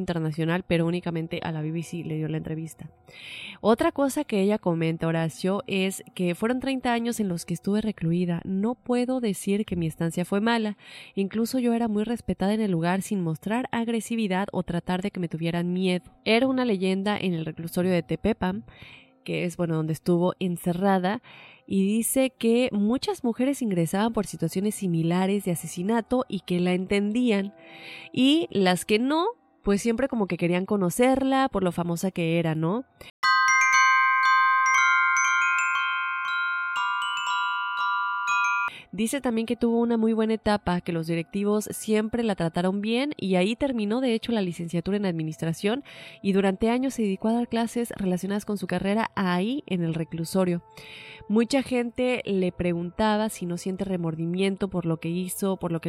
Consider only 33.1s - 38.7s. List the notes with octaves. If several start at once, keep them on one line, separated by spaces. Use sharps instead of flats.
C6 D#6 G6 B6
C7
D7
C6 D#6 G6 C#7
C6 D#6 G6
C7
C#6 F6 C#7
C#7
C#6 F6 D7
D#7
E7
C#6 F6
C#6 F6
B5 D6 F6 F7
F#7
E7
B5 D6 F6 F7
B5 D6 F6
B5 D6 F6 D#7
D7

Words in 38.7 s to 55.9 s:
Dice también que tuvo una muy buena etapa, que los directivos siempre la trataron bien y ahí terminó de hecho la licenciatura en administración y durante años se dedicó a dar clases relacionadas con su carrera ahí en el reclusorio. Mucha gente le preguntaba si no siente remordimiento por lo que hizo, por lo que